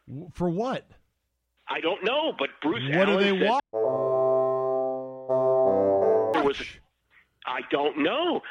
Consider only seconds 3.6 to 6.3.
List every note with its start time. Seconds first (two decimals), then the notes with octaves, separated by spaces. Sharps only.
3.74 A2
3.85 C3
5.29 C3
5.65 G2
6.01 A2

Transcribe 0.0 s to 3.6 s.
For what? I don't know, but Bruce What do Allen they said watch?